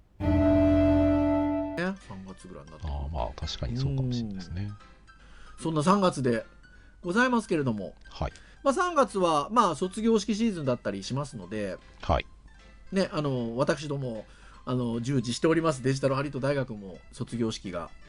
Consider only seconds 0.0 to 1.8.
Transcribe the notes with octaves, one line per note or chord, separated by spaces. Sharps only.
F1 G#2 D4 E5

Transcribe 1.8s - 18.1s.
3月ぐらいになって。ああまあ確かにそうかもしれないですね。そんな3月で ございますけれども、はい。まあ、3月はまあ卒業式シーズンだったりしますので。はい。ねあの私どもあの従事しておりますデジタルハリウッド大学も卒業式が